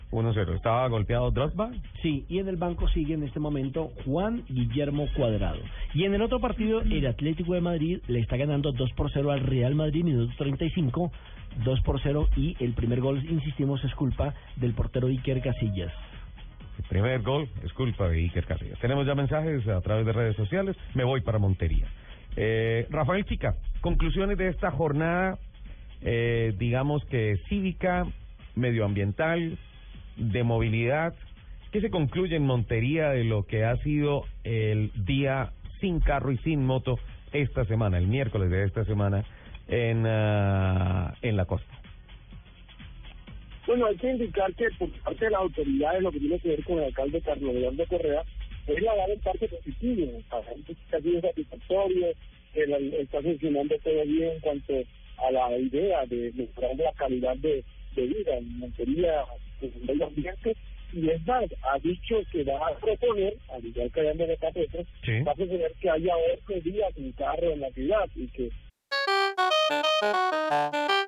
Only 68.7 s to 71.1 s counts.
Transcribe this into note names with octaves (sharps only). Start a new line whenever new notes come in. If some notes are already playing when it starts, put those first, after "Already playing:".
C#5
G4
F#4
D#5
D4
D#5
G#3
F#4
D#4
D3
D4
G4